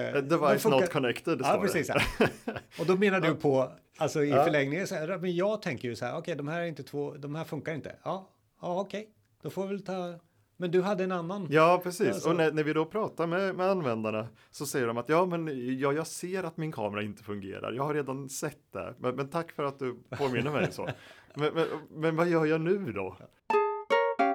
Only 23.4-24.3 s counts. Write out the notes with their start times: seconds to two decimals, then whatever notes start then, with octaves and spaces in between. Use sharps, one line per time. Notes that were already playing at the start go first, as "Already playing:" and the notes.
23.50 G#4 A5
23.90 A#4 C#5
24.19 C#4 G4 F5